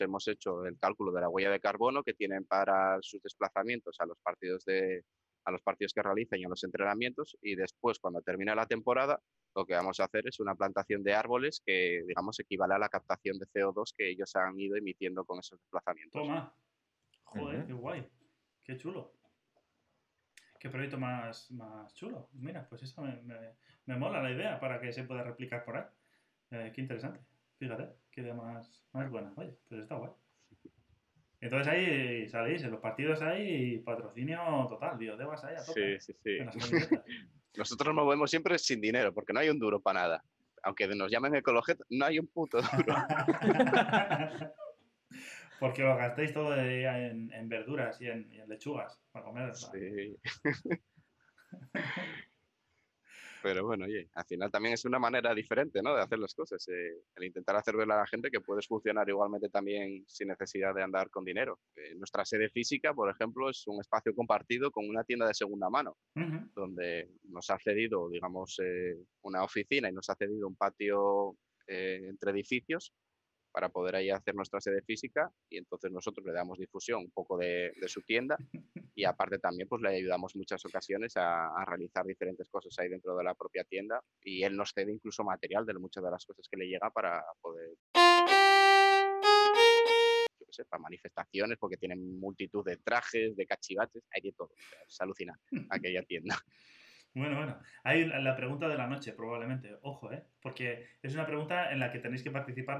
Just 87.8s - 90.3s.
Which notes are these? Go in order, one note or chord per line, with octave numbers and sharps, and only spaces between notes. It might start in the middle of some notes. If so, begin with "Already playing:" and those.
F4
G4
G#4
A#4
A#4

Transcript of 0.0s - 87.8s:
hemos hecho el cálculo de la huella de carbono que tienen para sus desplazamientos a los partidos de a los partidos que realizan y a los entrenamientos y después cuando termine la temporada lo que vamos a hacer es una plantación de árboles que, digamos, equivale a la captación de CO2 que ellos han ido emitiendo con esos desplazamientos. Toma. Joder, qué guay. Qué chulo. Qué proyecto más, más chulo. Mira, pues eso me, mola la idea para que se pueda replicar por ahí. Eh, qué interesante. Fíjate, qué idea más, más buena. Oye, pues está guay. Entonces ahí salís, en los partidos hay patrocinio total, biodevas ahí a tope. Sí, sí, sí. Nosotros nos movemos siempre sin dinero, porque no hay un duro para nada. Aunque nos llamen ecologet, no hay un puto duro. porque lo gastáis todo en, en verduras y en, y en, lechugas para comer. Sí. Pero bueno, oye, al final también es una manera diferente, ¿no? De hacer las cosas. Eh, el intentar hacer ver a la gente que puedes funcionar igualmente también sin necesidad de andar con dinero. Eh, nuestra sede física, por ejemplo, es un espacio compartido con una tienda de segunda mano, donde nos ha cedido, digamos, eh, una oficina y nos ha cedido un patio entre edificios para poder ahí hacer nuestra sede física y entonces nosotros le damos difusión un poco de, su tienda y aparte también pues le ayudamos muchas ocasiones a, realizar diferentes cosas ahí dentro de la propia tienda y él nos cede incluso material de muchas de las cosas que le llega para poder,